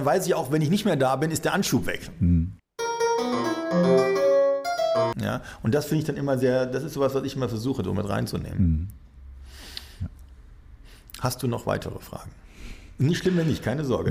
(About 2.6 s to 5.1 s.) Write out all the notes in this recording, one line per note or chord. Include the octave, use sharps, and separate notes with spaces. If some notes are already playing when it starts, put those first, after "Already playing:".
A#4
A#4
B3
A#2
E4
F2
C3
G4
C#4
F5
E5
A#2